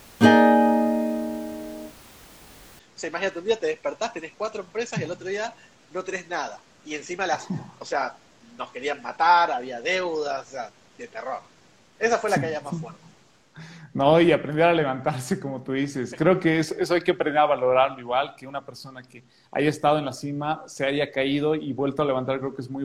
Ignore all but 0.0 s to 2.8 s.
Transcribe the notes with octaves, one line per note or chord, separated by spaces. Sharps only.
A#3 D#4 G#4 D5 D#5 G#5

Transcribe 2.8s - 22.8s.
O sea, imagínate, un día te despertás, tenés cuatro empresas y el otro día no tenés nada. Y encima las, o sea, nos querían matar, había deudas, o sea, de terror. Esa fue la caída más fuerte. ¿No? Y aprender a levantarse, como tú dices. Creo que eso, eso, hay que aprender a valorarlo igual, que una persona que haya estado en la cima se haya caído y vuelto a levantar, creo que es muy